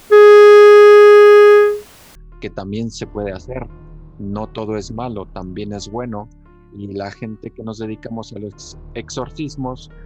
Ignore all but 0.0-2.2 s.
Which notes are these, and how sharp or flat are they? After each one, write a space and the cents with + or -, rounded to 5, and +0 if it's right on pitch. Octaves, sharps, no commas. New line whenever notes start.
G#4 +0